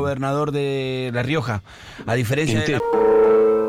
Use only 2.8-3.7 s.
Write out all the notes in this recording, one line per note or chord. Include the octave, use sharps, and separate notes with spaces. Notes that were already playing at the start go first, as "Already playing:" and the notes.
Already playing: A#4
A2
C5
A3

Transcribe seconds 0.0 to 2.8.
gobernador de La Rioja. A diferencia de.